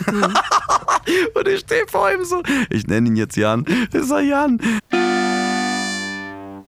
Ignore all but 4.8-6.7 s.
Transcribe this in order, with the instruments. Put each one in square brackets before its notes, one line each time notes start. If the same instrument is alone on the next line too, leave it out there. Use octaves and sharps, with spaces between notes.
[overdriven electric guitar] G2 [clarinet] B3 [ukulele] F4 [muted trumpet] D5